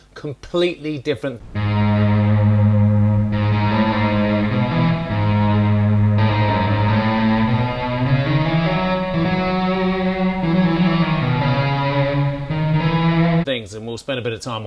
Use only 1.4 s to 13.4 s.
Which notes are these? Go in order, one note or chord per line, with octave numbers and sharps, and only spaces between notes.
G#2
G#2
G#2
A2
G#2
B2
E3
G#2
A2
G#2
F#2
G#2
A2
B2
C#3
D#3
E3
F#3
E3
F#3
E3
F#3
E3
F#3
E3
D#3
B2
C#3
D#3
D#3
E3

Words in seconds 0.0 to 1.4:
completely different